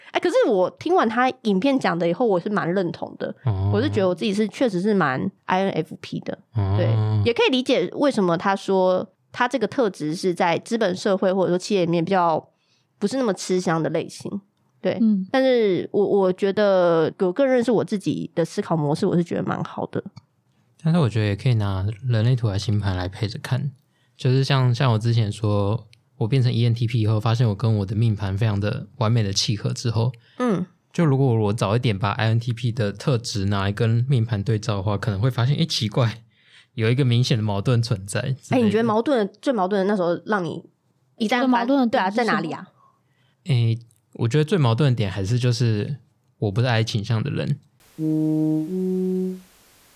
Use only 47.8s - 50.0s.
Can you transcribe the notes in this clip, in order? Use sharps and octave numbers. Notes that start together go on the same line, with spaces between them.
D#3
F#3